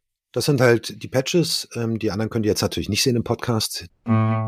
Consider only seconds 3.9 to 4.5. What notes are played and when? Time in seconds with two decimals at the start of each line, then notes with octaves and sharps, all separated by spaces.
4.08 A2